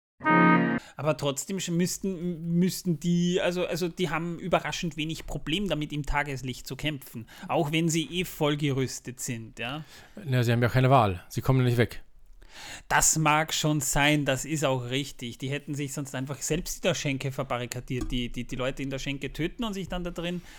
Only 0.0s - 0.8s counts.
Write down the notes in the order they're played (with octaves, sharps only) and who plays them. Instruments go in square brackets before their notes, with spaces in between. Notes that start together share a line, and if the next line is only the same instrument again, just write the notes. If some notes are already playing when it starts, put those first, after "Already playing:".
[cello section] C#3 F3 A#3 [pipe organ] D#4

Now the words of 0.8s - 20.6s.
Aber trotzdem müssten, müssten die, also, also die haben überraschend wenig Problem damit, im Tageslicht zu kämpfen. Auch wenn sie eh voll gerüstet sind. Ja, ja sie haben ja keine Wahl. Sie kommen ja nicht weg. Das mag schon sein, das ist auch richtig. Die hätten sich sonst einfach selbst in der Schenke verbarrikadiert, die, die, die Leute in der Schenke töten und sich dann da drin